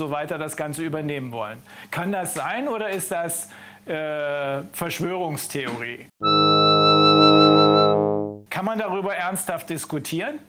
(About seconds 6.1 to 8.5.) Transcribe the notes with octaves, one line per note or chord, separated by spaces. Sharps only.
G#2 D#3 E6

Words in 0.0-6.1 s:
so weiter das Ganze übernehmen wollen? Kann das sein oder ist das äh, Verschwörungstheorie?